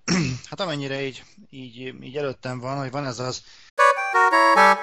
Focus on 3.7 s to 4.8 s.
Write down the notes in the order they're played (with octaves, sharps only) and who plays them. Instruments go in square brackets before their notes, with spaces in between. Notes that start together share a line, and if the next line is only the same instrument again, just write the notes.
[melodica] B4 C#5 D5
G5
F#4 A#4
E4 C#5 A#5
G3 G4 A4 G#5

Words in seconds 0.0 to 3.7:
Hát amennyire így, így, így előttem van, hogy van ez az